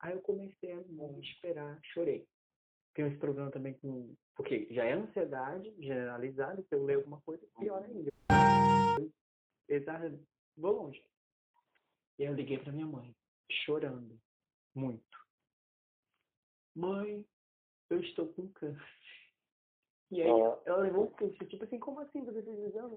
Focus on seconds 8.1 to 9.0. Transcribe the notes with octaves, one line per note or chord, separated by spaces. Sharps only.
G2 C#3 F3 A#4 G5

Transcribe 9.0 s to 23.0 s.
Eu exager... vou longe. E aí eu liguei pra minha mãe, chorando, muito. Mãe, eu estou com câncer. E aí ela levou um susto, tipo assim, como assim você fez exame?